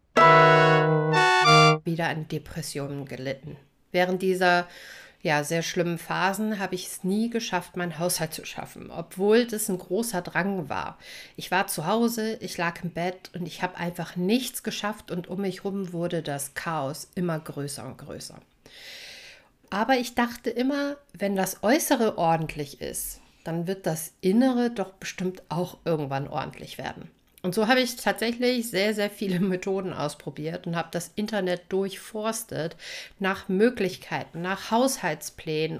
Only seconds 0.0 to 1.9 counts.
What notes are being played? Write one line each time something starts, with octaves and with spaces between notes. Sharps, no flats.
D#3 F#4 B4 C#5 E5
F#4 A5
D#3 F5 D6